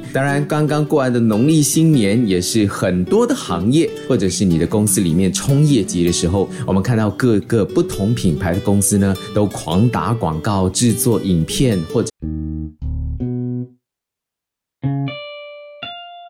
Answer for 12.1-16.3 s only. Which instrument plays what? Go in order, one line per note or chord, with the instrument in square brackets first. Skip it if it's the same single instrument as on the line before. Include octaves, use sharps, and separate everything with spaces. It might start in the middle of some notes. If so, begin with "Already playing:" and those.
[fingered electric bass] D#2
D1
B2
[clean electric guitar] C#3
D5
F5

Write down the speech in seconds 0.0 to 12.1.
当然，刚刚过完的农历新年，也是很多的行业或者是你的公司里面冲业绩的时候，我们看到各个不同品牌的公司呢，都狂打广告、制作影片或者。